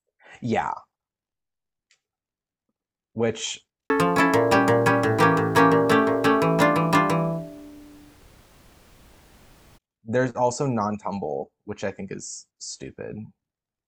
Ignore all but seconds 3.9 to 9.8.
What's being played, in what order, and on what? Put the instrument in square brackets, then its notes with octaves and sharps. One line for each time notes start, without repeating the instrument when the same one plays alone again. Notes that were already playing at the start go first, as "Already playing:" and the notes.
Already playing: [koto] C#4 A4
F3
C#4 E4 A4
A#2
G3 C#4 G4
A#2
G3 C#4 G4
A2
E3 A#3 C#4 G4
A2
E3 A#3 C#4 G4
A#2
A3 C#4 G4
A#2
A3 C#4 G4
E3
G3 D4 F4
E3
G3 D4 F4
E3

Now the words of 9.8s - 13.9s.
there's also non-tumble, which I think is stupid.